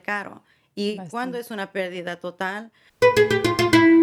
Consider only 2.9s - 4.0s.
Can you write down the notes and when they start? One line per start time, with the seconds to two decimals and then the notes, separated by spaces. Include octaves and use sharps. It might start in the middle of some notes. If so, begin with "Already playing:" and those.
3.02 B4
3.17 G#4
3.31 G4
3.44 F4
3.59 F4
3.73 E4